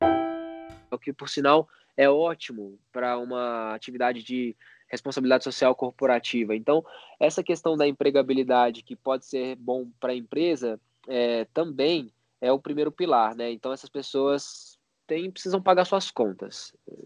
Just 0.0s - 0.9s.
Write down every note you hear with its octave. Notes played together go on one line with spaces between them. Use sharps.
E4 G5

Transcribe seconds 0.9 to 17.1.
O que por sinal é ótimo para uma atividade de responsabilidade social corporativa. Então, essa questão da empregabilidade que pode ser bom para a empresa é, também é o primeiro pilar, né? Então, essas pessoas têm precisam pagar suas contas.